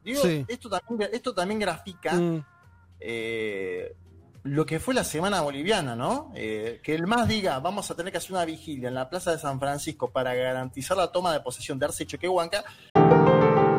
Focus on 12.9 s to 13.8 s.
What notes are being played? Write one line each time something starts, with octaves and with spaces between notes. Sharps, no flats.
E1 E2 D3 A3 G4
A#4
C5
A4
G4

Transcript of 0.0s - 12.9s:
Digo, Sí. esto, también, esto también grafica Mm. eh, lo que fue la semana boliviana, ¿no? Eh, que el MAS diga, vamos a tener que hacer una vigilia en la Plaza de San Francisco para garantizar la toma de posesión de Arce Choquehuanca,